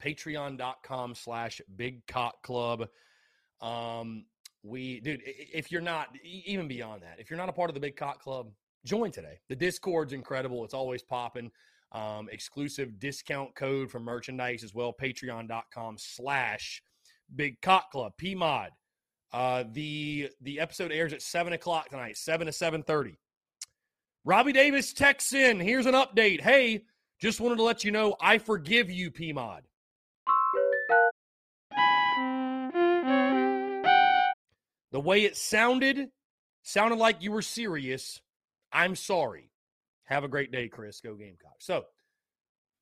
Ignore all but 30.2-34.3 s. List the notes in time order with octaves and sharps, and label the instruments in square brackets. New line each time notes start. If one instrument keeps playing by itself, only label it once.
[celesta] C6 C#6 E6
G4 B4 C#5
A6
A#4 F5 G5 A5 F#6
[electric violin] G#5 B5
C4
F4
C4 C#5
G4
F#5 G5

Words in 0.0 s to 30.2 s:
Patreon.com slash Big Cock Club. Um, we, dude, if you're not, even beyond that, if you're not a part of the Big Cock Club, join today. The Discord's incredible. It's always popping. Um, exclusive discount code for merchandise as well. Patreon.com slash Big Cock Club. PMod. Uh, the the episode airs at seven o'clock tonight, seven to seven thirty. Robbie Davis texts in. Here's an update. Hey, just wanted to let you know I forgive you, PMod.